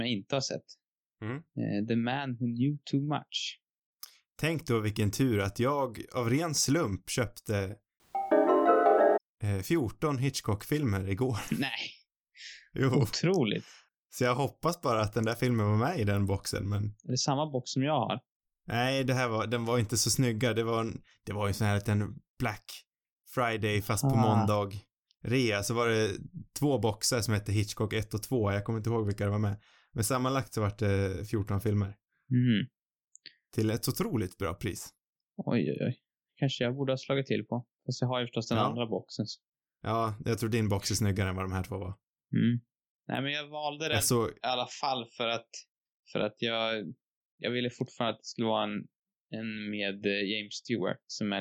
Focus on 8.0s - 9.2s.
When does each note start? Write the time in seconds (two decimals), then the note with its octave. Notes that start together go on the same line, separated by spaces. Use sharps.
8.15 G5
8.31 C#4 D#4 E4 G#4 D5 D#5
8.47 E4 F#4 A#4 F5 C6
8.66 A4 A#4 C5 F5
8.86 G#4 D#5 G5
8.98 D4 D#4 D5 E5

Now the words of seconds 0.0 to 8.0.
jag inte har sett. Mm. Eh, The Man Who Knew Too Much. Tänk då vilken tur att jag av ren slump köpte